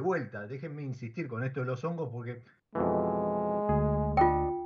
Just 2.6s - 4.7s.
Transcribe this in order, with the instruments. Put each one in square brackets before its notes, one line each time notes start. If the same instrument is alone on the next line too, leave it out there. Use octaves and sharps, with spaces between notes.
[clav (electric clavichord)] F2 B2 E3 [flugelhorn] G#3
[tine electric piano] D2 [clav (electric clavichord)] G#4
[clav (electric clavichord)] D4 D#5 [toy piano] F4 G5